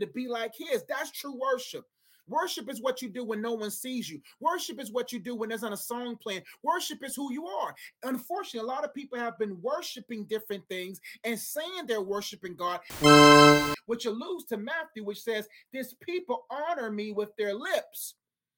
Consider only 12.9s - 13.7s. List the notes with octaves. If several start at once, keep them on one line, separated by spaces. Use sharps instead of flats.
D3 C6 E6 G6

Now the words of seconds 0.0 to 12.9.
to be like his. That's true worship. Worship is what you do when no one sees you. Worship is what you do when there's not a song playing. Worship is who you are. Unfortunately, a lot of people have been worshiping different things and saying they're worshiping God,